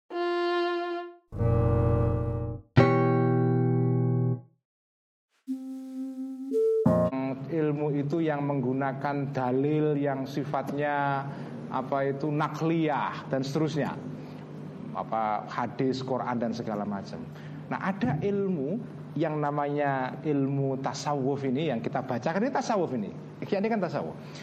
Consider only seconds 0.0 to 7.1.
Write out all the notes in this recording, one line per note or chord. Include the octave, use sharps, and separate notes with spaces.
F4
F1 A#2
B2 E3 G4 C#5
C4
A4
F2 A#2 D#5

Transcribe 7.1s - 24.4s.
ilmu itu yang menggunakan dalil yang sifatnya apa itu nakliyah dan seterusnya apa hadis Quran dan segala macam. Nah ada ilmu yang namanya ilmu tasawuf ini yang kita bacakan ini tasawuf ini. Ikhya ini kan tasawuf.